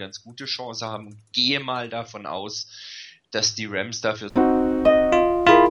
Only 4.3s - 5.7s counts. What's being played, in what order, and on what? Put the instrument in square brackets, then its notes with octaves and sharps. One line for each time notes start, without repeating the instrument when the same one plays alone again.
[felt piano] C4 D#4 F#4
[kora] D#5
[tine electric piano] F4
[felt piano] E4 G#4 A#4 [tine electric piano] F4 B5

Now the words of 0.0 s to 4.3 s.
ganz gute Chance haben gehe mal davon aus, dass die Rams dafür